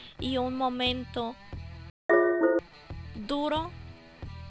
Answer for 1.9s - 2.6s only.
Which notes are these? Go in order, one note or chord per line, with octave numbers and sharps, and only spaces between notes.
F4 G#4 C#5 E5
E4 A4 C5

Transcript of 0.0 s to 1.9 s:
y un momento